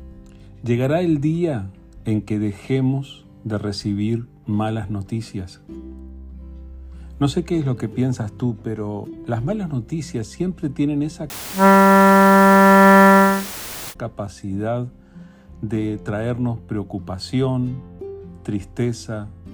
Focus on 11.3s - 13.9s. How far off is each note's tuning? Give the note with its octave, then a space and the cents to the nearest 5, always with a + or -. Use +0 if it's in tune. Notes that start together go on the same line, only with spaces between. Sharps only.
G3 -10